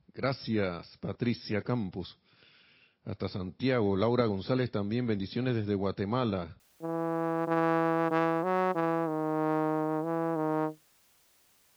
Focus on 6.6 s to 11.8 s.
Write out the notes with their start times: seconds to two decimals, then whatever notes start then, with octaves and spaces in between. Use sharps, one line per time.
6.82 E3
7.47 E3
8.11 E3
8.43 F#3
8.75 E3
9.08 D#3
10.04 E3
10.36 D#3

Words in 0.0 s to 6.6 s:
Gracias, Patricia Campos hasta Santiago. Laura González también, bendiciones desde Guatemala.